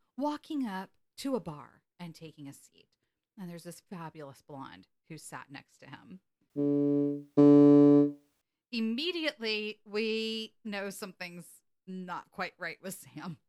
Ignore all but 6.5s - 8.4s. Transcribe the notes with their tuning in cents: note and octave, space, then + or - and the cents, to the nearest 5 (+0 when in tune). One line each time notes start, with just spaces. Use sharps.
D3 -40
D3 -30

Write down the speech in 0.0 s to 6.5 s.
walking up to a bar and taking a seat. And there's this fabulous blonde who sat next to him.